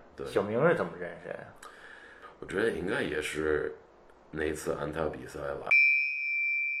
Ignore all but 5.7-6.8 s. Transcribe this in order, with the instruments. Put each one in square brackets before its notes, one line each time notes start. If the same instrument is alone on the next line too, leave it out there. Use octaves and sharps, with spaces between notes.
[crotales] D7 D#7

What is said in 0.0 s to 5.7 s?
对小明是怎么认识的？我觉得应该也是那次安踏比赛来了。